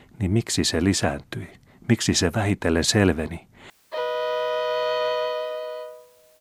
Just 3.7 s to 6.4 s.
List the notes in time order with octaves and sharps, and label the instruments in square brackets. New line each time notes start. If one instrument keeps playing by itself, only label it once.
[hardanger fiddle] B4 D#5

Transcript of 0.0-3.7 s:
niin miksi se lisääntyi? Miksi se vähitellen selveni?